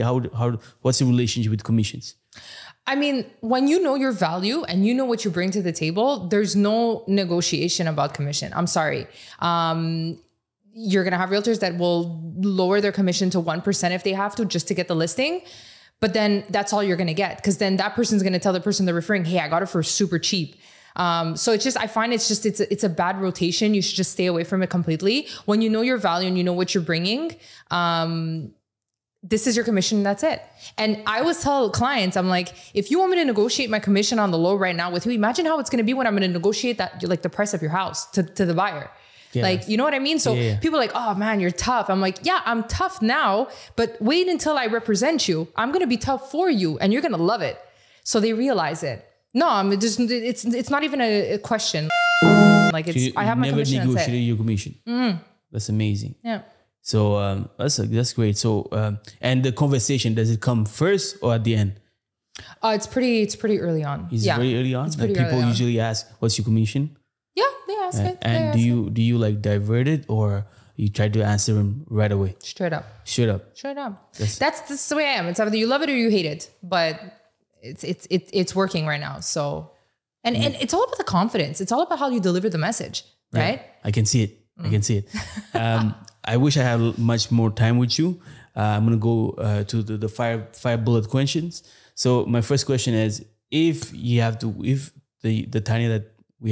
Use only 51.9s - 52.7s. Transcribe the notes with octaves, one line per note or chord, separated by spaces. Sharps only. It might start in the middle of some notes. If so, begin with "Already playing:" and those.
Already playing: F5
E3 G#3